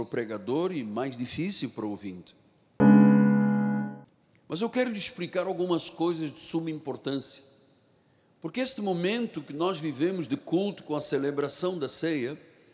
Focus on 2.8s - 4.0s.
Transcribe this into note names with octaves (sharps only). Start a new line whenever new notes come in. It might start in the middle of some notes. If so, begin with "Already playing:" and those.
Already playing: C#3 G#3 B3 D4 G#4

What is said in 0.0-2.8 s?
o pregador e mais difícil para o ouvinte.